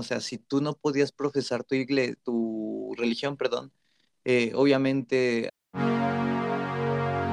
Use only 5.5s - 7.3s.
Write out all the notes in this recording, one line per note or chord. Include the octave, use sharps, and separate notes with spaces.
F#2 C#3 A#3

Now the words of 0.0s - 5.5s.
sea, si tú no podías profesar tu, iglesia, tu religión, perdón, eh, obviamente